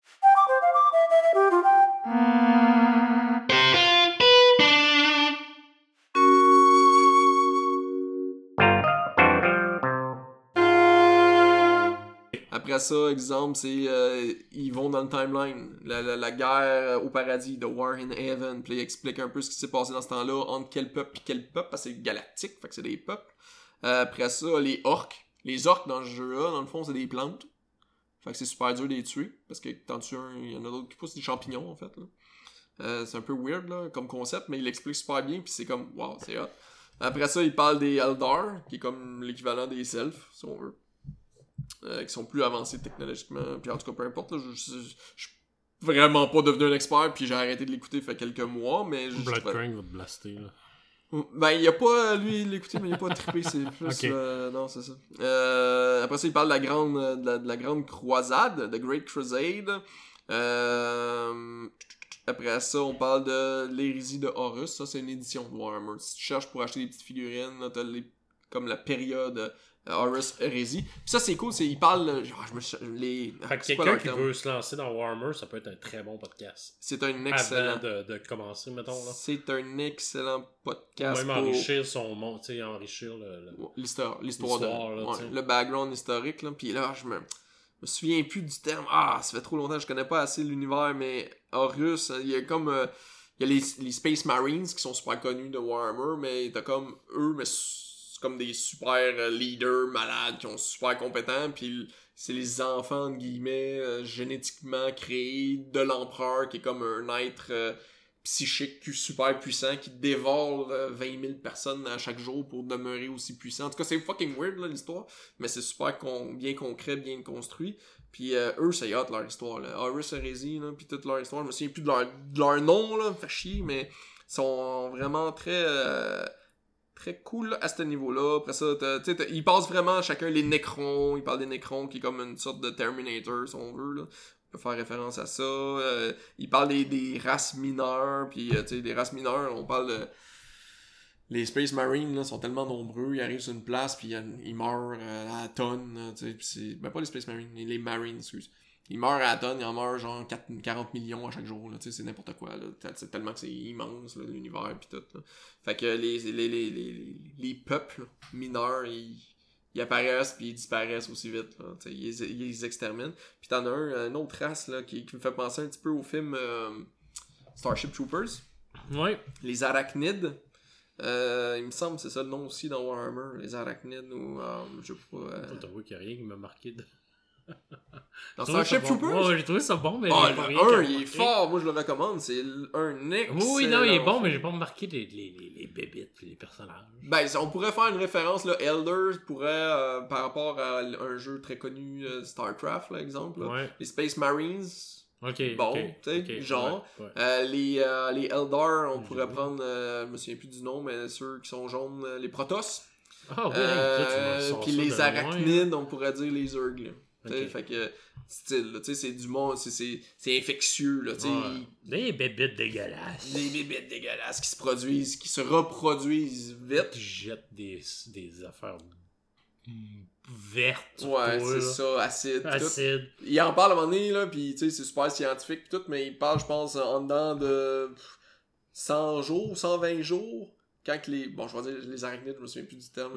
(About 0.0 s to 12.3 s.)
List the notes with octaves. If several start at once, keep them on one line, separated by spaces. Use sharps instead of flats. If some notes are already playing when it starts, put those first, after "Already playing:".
G5
D6
C5
F5
D6
E5
E5
E5
G4
F4
G5
A#3 B3
G4 C5
F4
B4
D4
C#4 F#4 A#4 C#6
G1 G3 F4 A#5
D#5 F5
F2 E3 G3 D4 F#4 C5
F3 G3
C3
G#2 F4